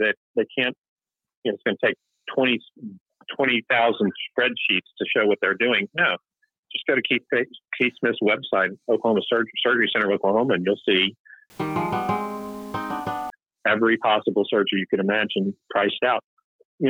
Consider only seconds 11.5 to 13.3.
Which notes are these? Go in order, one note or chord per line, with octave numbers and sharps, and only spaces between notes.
D#3 G3
F3 G#3
G3 B3
G#3 C4
C4 D#4
B3 D4
B3 D4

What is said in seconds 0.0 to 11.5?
that they can't, you know, it's going to take 20 20,000 spreadsheets to show what they're doing. No, just go to Keith, Keith Smith's website, Oklahoma Surgery, Surgery Center of Oklahoma, and you'll see